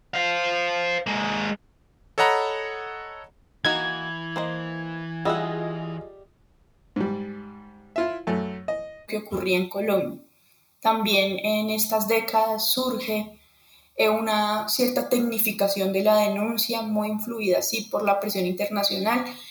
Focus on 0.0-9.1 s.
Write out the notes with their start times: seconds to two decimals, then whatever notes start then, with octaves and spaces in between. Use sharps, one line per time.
0.14 C5 F5
1.07 G#3 A#3
2.18 A4 C#5 D#5 F#5 A#5 B5
3.65 E3 A#3 D#4 F#4 G#6
4.36 A#3 C5 D#5
5.25 G3 F4 G#4 D#5 E5 F#5
6.96 G#2 G3
7.96 E4 F4 E5
8.27 F#2 A3
8.68 D#5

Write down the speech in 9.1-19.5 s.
que ocurría en Colombia. También en estas décadas surge eh, una cierta tecnificación de la denuncia, muy influida, sí, por la presión internacional,